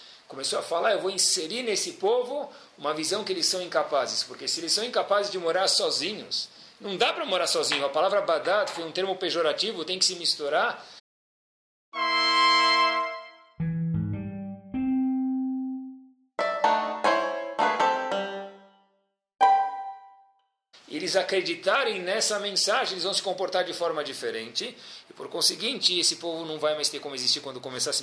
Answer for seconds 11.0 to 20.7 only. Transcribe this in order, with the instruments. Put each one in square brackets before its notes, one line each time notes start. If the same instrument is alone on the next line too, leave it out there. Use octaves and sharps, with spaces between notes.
[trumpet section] A#3 E4 E5 C6
[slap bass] E3
G#2
G3
C4
[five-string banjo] D5 E5
A3 D4 D#4 F#4
E4 C5 C#5 G#5
A3 A#3 G#4 B4
C4 G4 A4
G3
[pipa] G5 B5